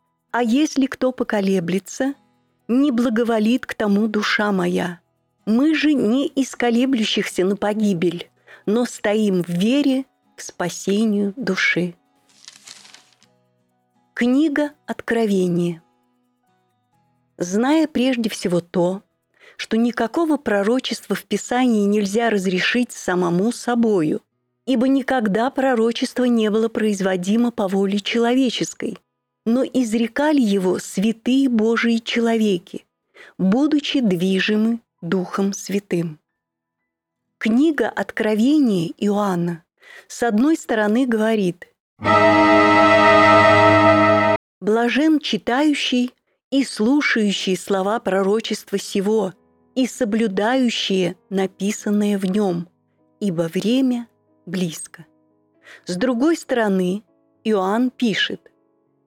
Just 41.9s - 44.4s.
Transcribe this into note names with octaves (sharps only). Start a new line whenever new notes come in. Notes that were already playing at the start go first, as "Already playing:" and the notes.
G#2 D#4 G#4 E5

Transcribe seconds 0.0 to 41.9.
А если кто поколеблется, не благоволит к тому душа моя– мы же не из колеблющихся на погибель, но стоим в вере к спасению души. Книга Откровения. Зная прежде всего то, что никакого пророчества в Писании нельзя разрешить самому собою, ибо никогда пророчество не было производимо по воле человеческой, но изрекали его святые Божии человеки, будучи движимы Духом Святым. Книга Откровения Иоанна с одной стороны говорит